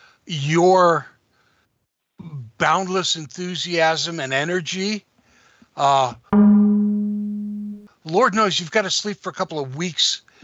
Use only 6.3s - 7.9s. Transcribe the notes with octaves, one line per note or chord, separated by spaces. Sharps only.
G#3